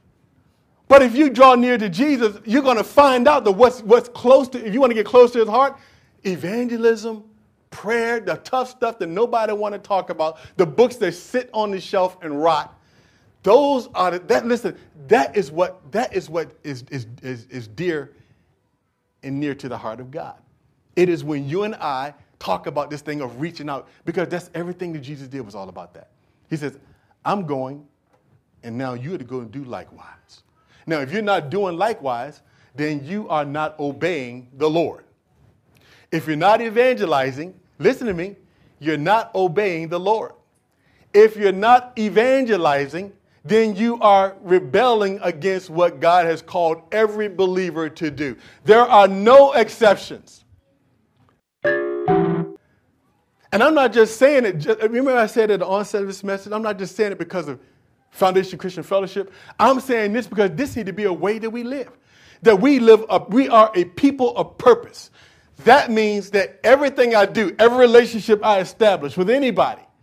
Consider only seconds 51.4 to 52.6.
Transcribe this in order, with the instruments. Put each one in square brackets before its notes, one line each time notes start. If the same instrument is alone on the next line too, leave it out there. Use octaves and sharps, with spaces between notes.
[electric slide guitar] F4 G#4 [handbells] D5 G#6 A6
[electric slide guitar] E3 F3 G3 [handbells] E4 G4 F#5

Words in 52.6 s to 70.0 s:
And I'm not just saying it, just, remember I said at the onset of this message, I'm not just saying it because of Foundation Christian Fellowship. I'm saying this because this needs to be a way that we live. That we live, up, we are a people of purpose. That means that everything I do, every relationship I establish with anybody,